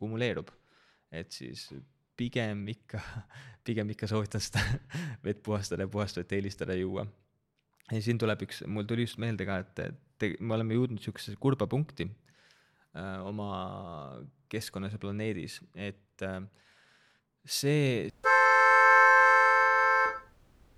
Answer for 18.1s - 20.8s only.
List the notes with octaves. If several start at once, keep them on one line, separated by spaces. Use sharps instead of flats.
A4 C5